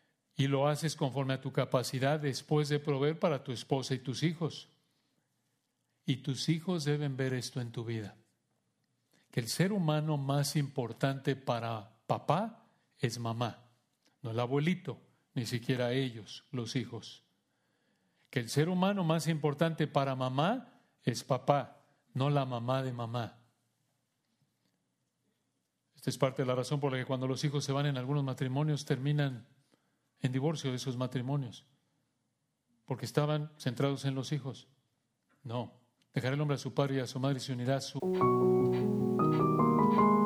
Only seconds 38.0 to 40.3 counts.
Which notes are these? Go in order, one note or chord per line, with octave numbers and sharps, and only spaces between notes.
F#3
B2 C#6
F#3
B2
G#3
B2
D#3 D#6
G3 D6
A#3 C6
G#3 B5
G#3 C6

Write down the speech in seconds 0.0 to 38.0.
y lo haces conforme a tu capacidad después de proveer para tu esposa y tus hijos. Y tus hijos deben ver esto en tu vida que el ser humano más importante para papá es mamá, no el abuelito, ni siquiera ellos, los hijos. Que el ser humano más importante para mamá es papá, no la mamá de mamá. Esta es parte de la razón por la que cuando los hijos se van en algunos matrimonios terminan en divorcio de esos matrimonios, porque estaban centrados en los hijos. No, dejará el hombre a su padre y a su madre y se unirá a su